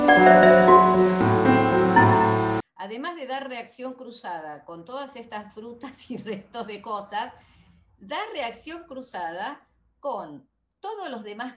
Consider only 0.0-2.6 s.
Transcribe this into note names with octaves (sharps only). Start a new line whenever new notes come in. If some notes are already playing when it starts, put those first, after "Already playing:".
Already playing: B3 D4
D5 F#5
F#3
C5 E5
F#3 C5 E5
F#3 F#4
F#3
A2
C4
F#3
A2 E4